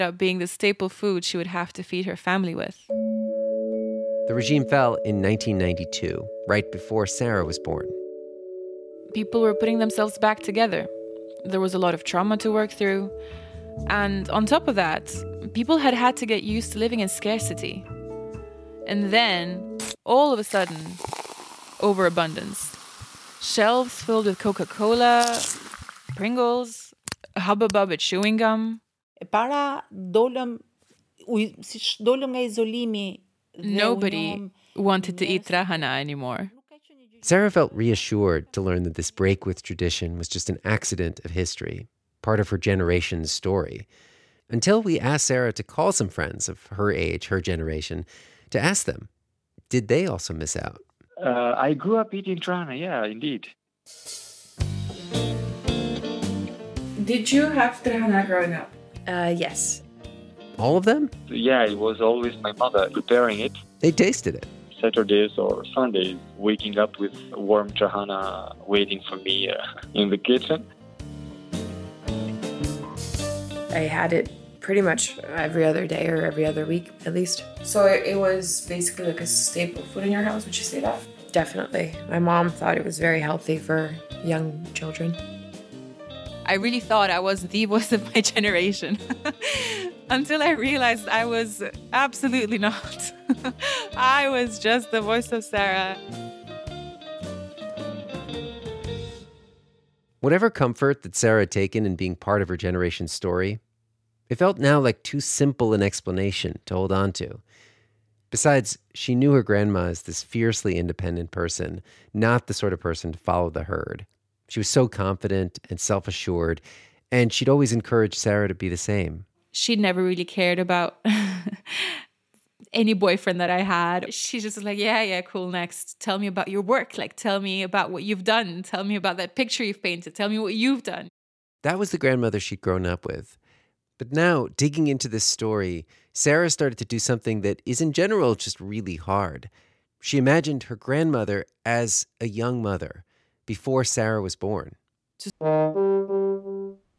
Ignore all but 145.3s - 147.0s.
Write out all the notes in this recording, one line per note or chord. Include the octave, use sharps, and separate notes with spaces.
D#3
G3
G3
G3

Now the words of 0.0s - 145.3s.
up being the staple food she would have to feed her family with. The regime fell in 1992, right before Sarah was born. People were putting themselves back together. There was a lot of trauma to work through. And on top of that, people had had to get used to living in scarcity. And then, all of a sudden, overabundance. Shelves filled with Coca Cola, Pringles, Hubba Bubba chewing gum. E para dolëm u si dolëm nga izolimi Nobody u wanted to eat trahana anymore. Sarah felt reassured to learn that this break with tradition was just an accident of history, part of her generation's story. Until we asked Sarah to call some friends of her age, her generation, to ask them, did they also miss out? Uh, I grew up eating trana, yeah, indeed. Did you have trahana growing up? Uh, yes. All of them? Yeah, it was always my mother preparing it. They tasted it. Saturdays or Sundays, waking up with warm trahana waiting for me uh, in the kitchen. I had it pretty much every other day or every other week at least. So it, it was basically like a staple food in your house, would you say that? Definitely. My mom thought it was very healthy for young children. I really thought I was the voice of my generation until I realized I was absolutely not. I was just the voice of Sarah. Whatever comfort that Sarah had taken in being part of her generation's story, it felt now like too simple an explanation to hold on to. Besides, she knew her grandma as this fiercely independent person, not the sort of person to follow the herd. She was so confident and self assured, and she'd always encouraged Sarah to be the same. She'd never really cared about any boyfriend that I had. She's just like, yeah, yeah, cool. Next, tell me about your work. Like, tell me about what you've done. Tell me about that picture you've painted. Tell me what you've done. That was the grandmother she'd grown up with. But now, digging into this story, Sarah started to do something that is in general just really hard. She imagined her grandmother as a young mother before Sarah was born to